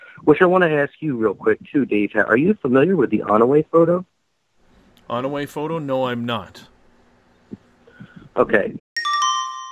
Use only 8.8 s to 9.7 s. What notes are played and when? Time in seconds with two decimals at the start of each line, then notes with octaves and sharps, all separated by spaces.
8.97 A#6
9.05 D6
9.13 A#6
9.22 C6